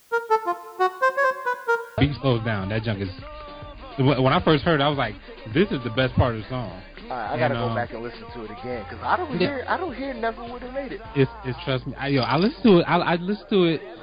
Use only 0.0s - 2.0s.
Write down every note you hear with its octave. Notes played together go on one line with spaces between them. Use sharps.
A#4
A4
F4
F#4
C5
C#5
C5
B4
A#4